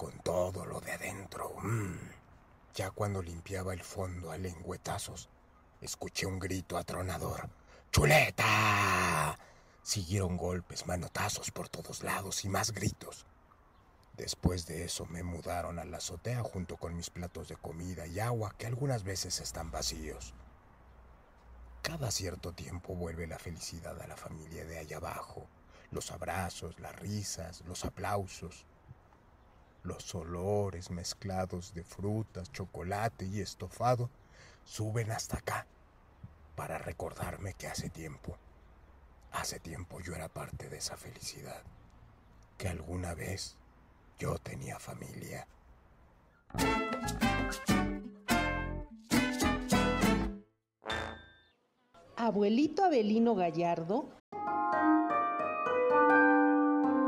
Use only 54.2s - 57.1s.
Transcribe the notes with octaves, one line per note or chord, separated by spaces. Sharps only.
G#4
F4
D#4
D5
D#5
B4
D4
G5
C4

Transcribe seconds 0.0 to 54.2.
con todo lo de adentro. Mm. Ya cuando limpiaba el fondo a lengüetazos, escuché un grito atronador. ¡Chuleta! Siguieron golpes, manotazos por todos lados y más gritos. Después de eso me mudaron a la azotea junto con mis platos de comida y agua que algunas veces están vacíos. Cada cierto tiempo vuelve la felicidad a la familia de allá abajo, los abrazos, las risas, los aplausos, los olores mezclados de frutas, chocolate y estofado suben hasta acá para recordarme que hace tiempo, hace tiempo yo era parte de esa felicidad. que alguna vez yo tenía familia. Abuelito Abelino Gallardo